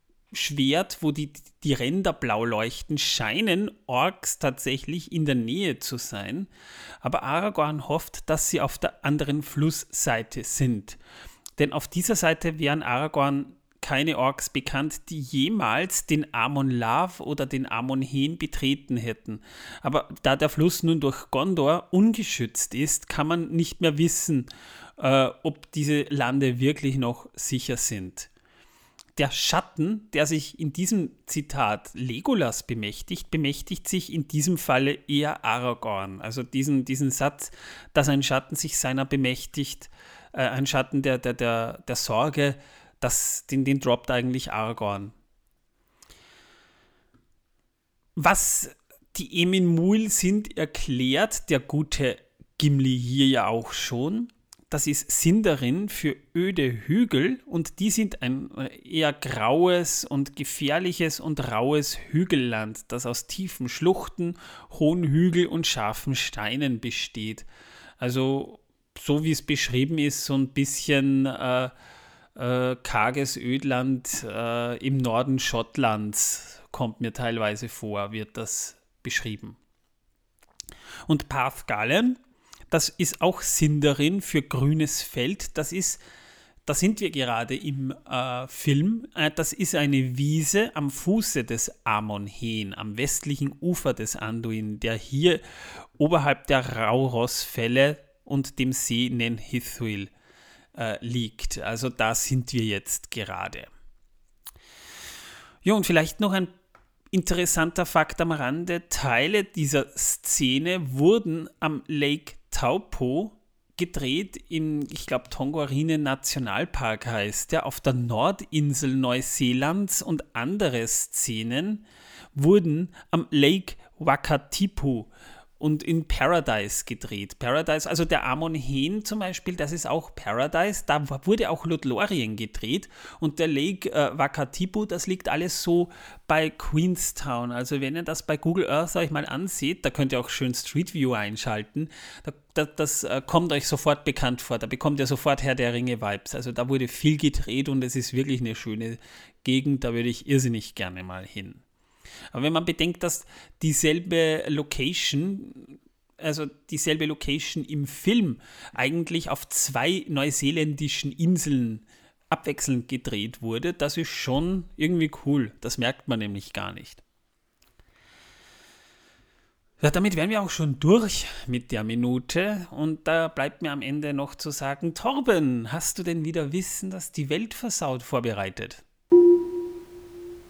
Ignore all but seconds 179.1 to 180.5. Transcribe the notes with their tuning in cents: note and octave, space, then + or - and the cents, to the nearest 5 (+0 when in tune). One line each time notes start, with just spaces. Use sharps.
F4 +5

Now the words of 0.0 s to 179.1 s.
Schwert, wo die, die Ränder blau leuchten, scheinen Orks tatsächlich in der Nähe zu sein. Aber Aragorn hofft, dass sie auf der anderen Flussseite sind. Denn auf dieser Seite wären Aragorn keine Orks bekannt, die jemals den Amon Lav oder den Amon Hen betreten hätten. Aber da der Fluss nun durch Gondor ungeschützt ist, kann man nicht mehr wissen, äh, ob diese Lande wirklich noch sicher sind der Schatten, der sich in diesem Zitat Legolas bemächtigt, bemächtigt sich in diesem Falle eher Aragorn. Also diesen, diesen Satz, dass ein Schatten sich seiner bemächtigt, äh, ein Schatten der, der, der, der Sorge, das, den, den droppt eigentlich Aragorn. Was die Emin Muil sind, erklärt der gute Gimli hier ja auch schon das ist Sindarin für öde Hügel und die sind ein eher graues und gefährliches und raues Hügelland, das aus tiefen Schluchten, hohen Hügeln und scharfen Steinen besteht. Also so wie es beschrieben ist, so ein bisschen äh, äh, karges Ödland äh, im Norden Schottlands kommt mir teilweise vor, wird das beschrieben. Und Parthgalen das ist auch Sindarin für grünes Feld. Das ist, da sind wir gerade im äh, Film. Äh, das ist eine Wiese am Fuße des Amon-Hen, am westlichen Ufer des Anduin, der hier oberhalb der Rauros-Fälle und dem See Nenhithwil äh, liegt. Also da sind wir jetzt gerade. Ja, und vielleicht noch ein interessanter Fakt am Rande. Teile dieser Szene wurden am Lake Taupo gedreht in, ich glaube, Tongarine Nationalpark heißt der, auf der Nordinsel Neuseelands. Und andere Szenen wurden am Lake Wakatipu und in Paradise gedreht. Paradise, also der Amon Hen zum Beispiel, das ist auch Paradise. Da wurde auch Lothlorien gedreht und der Lake äh, Wakatipu, das liegt alles so bei Queenstown. Also wenn ihr das bei Google Earth euch mal ansieht, da könnt ihr auch schön Street View einschalten. Da, da, das äh, kommt euch sofort bekannt vor. Da bekommt ihr sofort Herr der Ringe Vibes. Also da wurde viel gedreht und es ist wirklich eine schöne Gegend. Da würde ich irrsinnig gerne mal hin. Aber wenn man bedenkt, dass dieselbe Location, also dieselbe Location im Film eigentlich auf zwei neuseeländischen Inseln abwechselnd gedreht wurde, das ist schon irgendwie cool. Das merkt man nämlich gar nicht. Ja, damit wären wir auch schon durch mit der Minute. Und da bleibt mir am Ende noch zu sagen, Torben, hast du denn wieder Wissen, dass die Welt versaut vorbereitet?